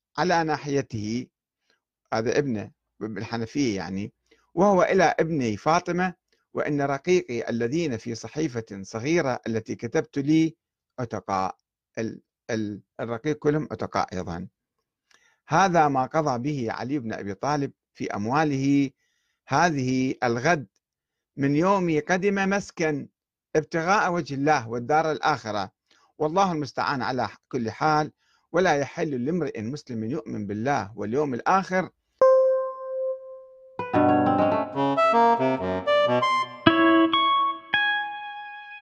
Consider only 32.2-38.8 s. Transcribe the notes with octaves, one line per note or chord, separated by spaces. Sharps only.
C5
B4
G2 B2 B3
C#5
C4
G#3 C#4
A3
C#3
E5
A#3
C3
F#2
D5
B2
C6
E4 C#5
C#6
G#5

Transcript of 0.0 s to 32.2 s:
على ناحيته هذا ابنه بالحنفية يعني وهو إلى ابني فاطمة وإن رقيقي الذين في صحيفة صغيرة التي كتبت لي عتقاء الرقيق كلهم عتقاء أيضا. هذا ما قضى به علي بن أبي طالب في أمواله. هذه الغد من يوم قدم مسكن. ابتغاء وجه الله والدار الآخرة. والله المستعان على كل حال ولا يحل لامرئ مسلم يؤمن بالله واليوم الآخر